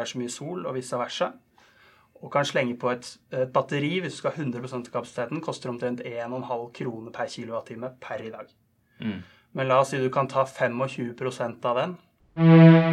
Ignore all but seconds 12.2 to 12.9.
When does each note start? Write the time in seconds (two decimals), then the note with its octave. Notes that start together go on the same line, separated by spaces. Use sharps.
12.35 E3